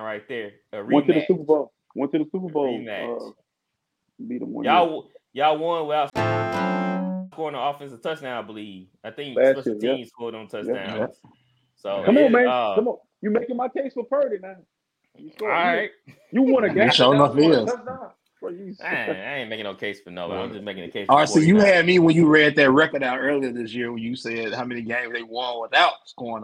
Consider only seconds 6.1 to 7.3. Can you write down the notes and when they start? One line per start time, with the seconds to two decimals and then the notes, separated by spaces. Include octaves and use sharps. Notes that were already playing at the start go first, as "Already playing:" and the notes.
6.16 D#2 A2 D3 F3 A3 C4
6.52 F#3 C#4 D4 B4